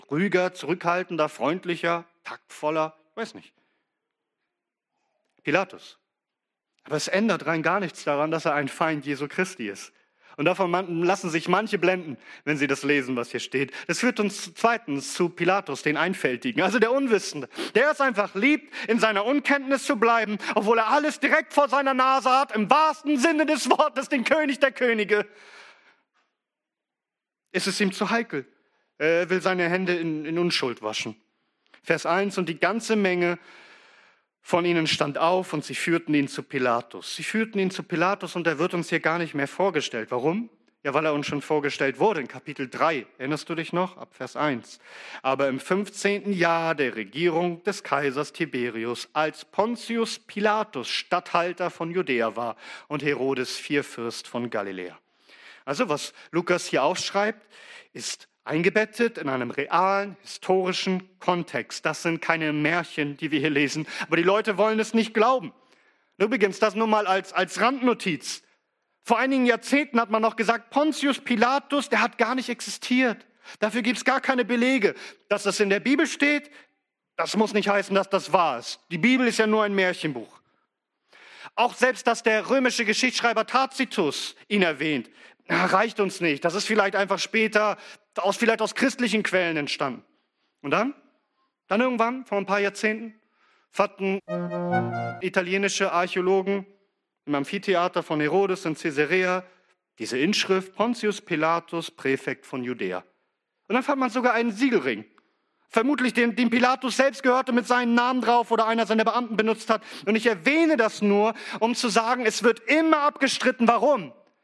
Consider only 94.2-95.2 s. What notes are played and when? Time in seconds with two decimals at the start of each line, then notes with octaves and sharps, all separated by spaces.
94.29 F3 D#5
94.50 F3 D#5
94.71 A#2 F#5
94.92 A#2 F5